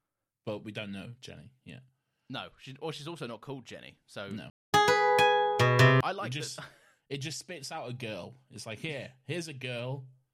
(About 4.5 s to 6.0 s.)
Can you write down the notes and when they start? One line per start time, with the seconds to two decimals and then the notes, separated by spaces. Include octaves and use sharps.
4.74 G#4
4.88 B4
5.18 G#5
5.59 B2
5.79 C3